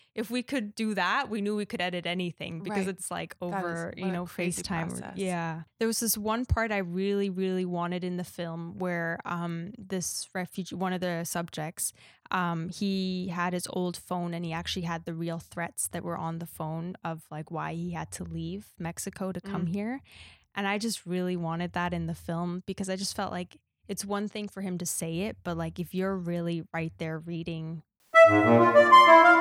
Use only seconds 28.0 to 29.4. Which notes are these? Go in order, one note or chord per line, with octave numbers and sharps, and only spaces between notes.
E5
G#2
A#2
F4
D5
C6
E4
F5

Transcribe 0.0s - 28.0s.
if we could do that, we knew we could edit anything because Right. it's like is over, you know, FaceTime. process. Yeah. There was this one part I really, really wanted in the film where um, this refugee, one of the subjects, um, he had his old phone and he actually had the real threats that were on the phone of like why he had to leave Mexico to come here. And I just really wanted that in the film because I just felt like it's one thing for him to say it, but like if you're really right there reading,